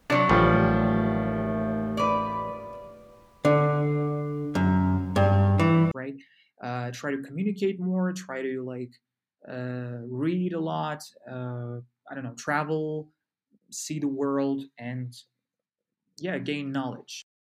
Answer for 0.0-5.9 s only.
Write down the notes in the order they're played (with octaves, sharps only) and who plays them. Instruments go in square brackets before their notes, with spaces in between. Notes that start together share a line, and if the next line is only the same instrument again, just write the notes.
[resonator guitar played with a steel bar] C3 F#3 [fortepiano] D4
[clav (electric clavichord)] A1 [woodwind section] D#2 A3 [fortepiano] F3 G3
[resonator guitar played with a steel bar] B4 D5
[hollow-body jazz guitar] D3
F#2
G2
E3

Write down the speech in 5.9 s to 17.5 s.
right? Uh, try to communicate more, try to like uh, read a lot, uh, I don't know, travel, see the world, and yeah gain knowledge.